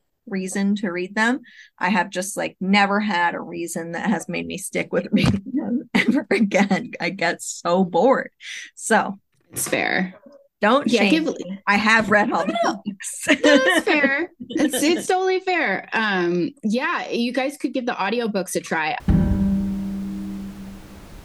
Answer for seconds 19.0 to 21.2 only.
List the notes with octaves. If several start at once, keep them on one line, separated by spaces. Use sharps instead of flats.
G3 D#4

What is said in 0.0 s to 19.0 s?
reason to read them, I have just like never had a reason that has made me stick with reading them ever again. I get so bored. So It's fair. Don't Yeah, shame give-. I have read all the books. That's fair. It's it's totally fair. Um, yeah, you guys could give the audiobooks a try.